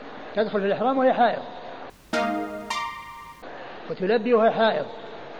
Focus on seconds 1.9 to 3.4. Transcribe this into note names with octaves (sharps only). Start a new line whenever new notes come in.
G#3 A#3 D#4 D#5 F5
A#5 C6 D6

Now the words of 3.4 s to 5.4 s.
وتلبي وهي حائض